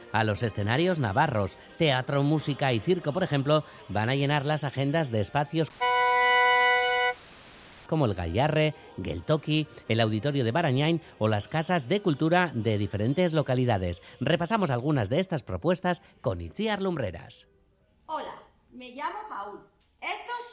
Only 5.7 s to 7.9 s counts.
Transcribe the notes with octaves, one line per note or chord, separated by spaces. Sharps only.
B4 F#5 B5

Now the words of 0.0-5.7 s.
a los escenarios navarros. Teatro, música y circo, por ejemplo, van a llenar las agendas de espacios